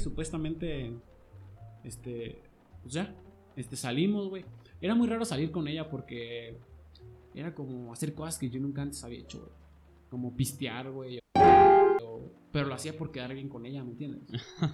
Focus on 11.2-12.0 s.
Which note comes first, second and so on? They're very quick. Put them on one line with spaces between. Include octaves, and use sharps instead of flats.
G5 G#4 F4 G4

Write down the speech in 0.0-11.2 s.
Supuestamente. Este. Pues ya. Este, salimos, güey. Era muy raro salir con ella porque. Era como hacer cosas que yo nunca antes había hecho, güey. Como pistear, güey.